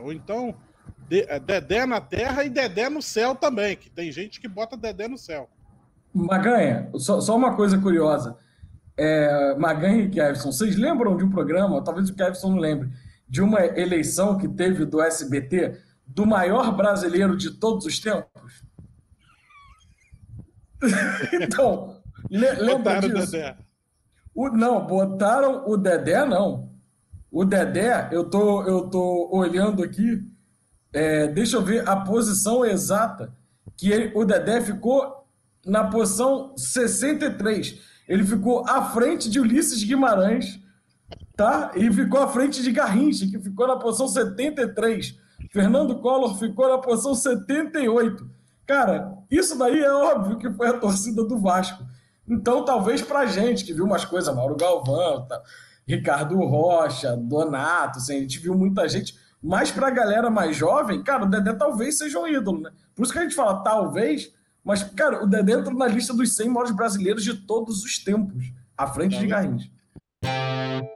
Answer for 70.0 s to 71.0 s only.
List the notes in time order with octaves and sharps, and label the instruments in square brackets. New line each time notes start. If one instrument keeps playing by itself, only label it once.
[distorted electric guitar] C3 C4 [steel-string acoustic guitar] A4 E5 G5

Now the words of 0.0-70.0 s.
Ou então, é, Dedé na terra e Dedé no céu também, que tem gente que bota Dedé no céu. Maganha, só, só uma coisa curiosa. É, Maganha e Kevson, vocês lembram de um programa, talvez o Kevson não lembre, de uma eleição que teve do SBT do maior brasileiro de todos os tempos? então, le, lembra disso? Dedé. O, não, botaram o Dedé, não. O Dedé, eu tô, eu tô olhando aqui, é, deixa eu ver a posição exata, que ele, o Dedé ficou na posição 63. Ele ficou à frente de Ulisses Guimarães, tá? E ficou à frente de Garrincha, que ficou na posição 73. Fernando Collor ficou na posição 78. Cara, isso daí é óbvio que foi a torcida do Vasco. Então, talvez pra gente que viu umas coisas, Mauro Galvão, tá, Ricardo Rocha, Donato, assim, a gente viu muita gente. Mas pra galera mais jovem, cara, o Dedé talvez seja um ídolo, né? Por isso que a gente fala talvez, mas, cara, o Dedé entra na lista dos 100 maiores brasileiros de todos os tempos, à frente de Garrincha.